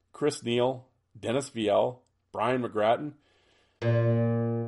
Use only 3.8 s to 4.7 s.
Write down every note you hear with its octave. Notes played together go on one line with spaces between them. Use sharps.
A#2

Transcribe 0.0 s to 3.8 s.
Chris Neil, Dennis Vial, Brian McGrattan.